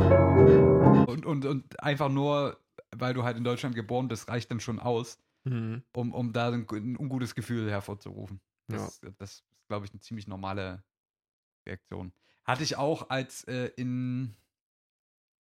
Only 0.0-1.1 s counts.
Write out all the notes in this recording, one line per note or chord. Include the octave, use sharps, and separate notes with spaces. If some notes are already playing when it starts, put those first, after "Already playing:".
Already playing: F#1 F#2 C#3 F3
C#5
F1 D#2 D#3 G3
F2 C#3 F3 G#3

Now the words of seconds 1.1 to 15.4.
So, und, und, und einfach nur, weil du halt in Deutschland geboren bist, reicht dann schon aus, mhm. um, um da ein, ein, ungutes Gefühl hervorzurufen. Das, ja. das ist, glaube ich, eine ziemlich normale Reaktion. Hatte ich auch als äh, in